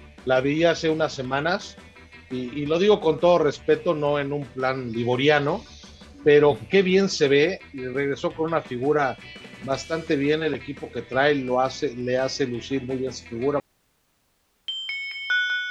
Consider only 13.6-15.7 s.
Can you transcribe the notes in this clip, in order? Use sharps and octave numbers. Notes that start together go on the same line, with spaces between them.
G7
C#7
C#7
F#6
F#6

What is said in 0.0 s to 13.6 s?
la vi hace unas semanas y, lo digo con todo respeto, no en un plan liboriano, pero qué bien se ve y regresó con una figura bastante bien el equipo que trae lo hace le hace lucir muy bien su figura